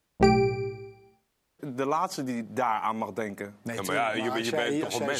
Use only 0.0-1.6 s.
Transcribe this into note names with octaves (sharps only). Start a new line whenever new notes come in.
B1 A2 G4 D7